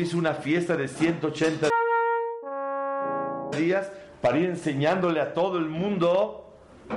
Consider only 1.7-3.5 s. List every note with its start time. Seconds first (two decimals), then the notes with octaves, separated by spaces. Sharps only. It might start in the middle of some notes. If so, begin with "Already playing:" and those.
Already playing: A#4
2.42 C#4
3.01 E2 C#3 G3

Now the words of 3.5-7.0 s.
días para ir enseñándole a todo el mundo